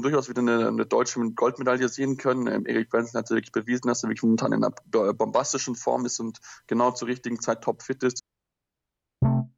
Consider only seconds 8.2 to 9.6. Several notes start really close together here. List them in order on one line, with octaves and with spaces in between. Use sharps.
C3 A3 C4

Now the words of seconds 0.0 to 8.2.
durchaus wieder eine, eine deutsche Goldmedaille sehen können. Ähm, Erik Benson hat wirklich bewiesen, dass er wirklich momentan in einer bombastischen Form ist und genau zur richtigen Zeit topfit ist.